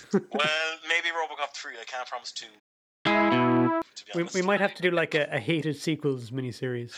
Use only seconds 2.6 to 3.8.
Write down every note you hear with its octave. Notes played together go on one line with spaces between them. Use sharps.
G#3 E4
B2